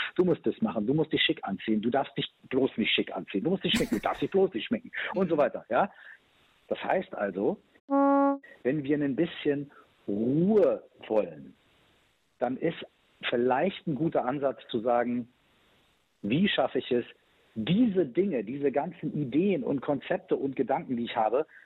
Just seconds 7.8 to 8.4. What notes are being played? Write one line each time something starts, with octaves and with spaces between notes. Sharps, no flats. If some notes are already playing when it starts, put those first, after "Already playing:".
C#4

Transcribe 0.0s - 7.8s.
du musst das machen, du musst dich schick anziehen, du darfst dich bloß nicht schick anziehen, du musst dich schminken, du darfst dich bloß nicht schminken und so weiter. Ja, das heißt also,